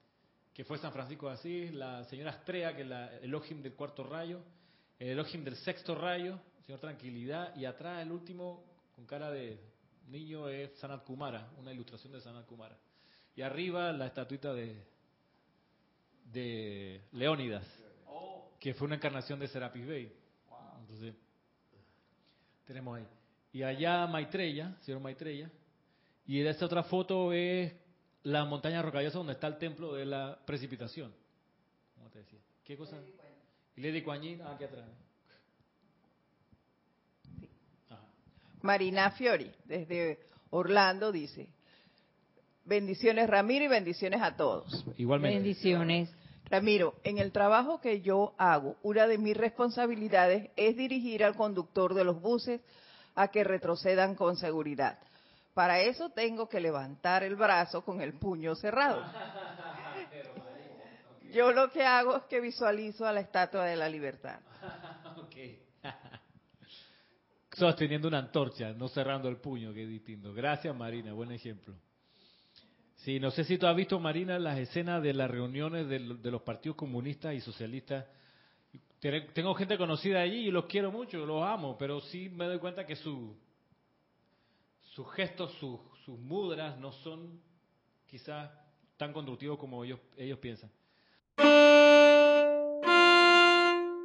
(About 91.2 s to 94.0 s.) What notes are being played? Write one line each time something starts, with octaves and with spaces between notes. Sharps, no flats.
D4
F4 F5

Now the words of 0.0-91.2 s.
que fue San Francisco de Asís, la señora Astrea, que es la, el Elohim del cuarto rayo, el Elohim del sexto rayo, señor Tranquilidad, y atrás el último, con cara de niño, es Sanat Kumara, una ilustración de Sanat Kumara. Y arriba la estatuita de, de Leónidas, que fue una encarnación de Serapis Bey. Entonces, tenemos ahí. Y allá Maitreya, señor Maitreya, y en esta otra foto es la montaña rocallosa donde está el templo de la precipitación. ¿Cómo te decía? ¿Qué cosa? Lady Kuan ah, aquí atrás. Ajá. Marina Fiori, desde Orlando, dice, bendiciones Ramiro y bendiciones a todos. Igualmente. Bendiciones. Ramiro, en el trabajo que yo hago, una de mis responsabilidades es dirigir al conductor de los buses a que retrocedan con seguridad. Para eso tengo que levantar el brazo con el puño cerrado. Yo lo que hago es que visualizo a la estatua de la libertad. Sosteniendo una antorcha, no cerrando el puño, que distinto. Gracias, Marina, buen ejemplo. Sí, no sé si tú has visto, Marina, las escenas de las reuniones de los partidos comunistas y socialistas. Tengo gente conocida allí y los quiero mucho, los amo, pero sí me doy cuenta que su, sus gestos, sus, sus mudras no son quizás tan constructivos como ellos, ellos piensan.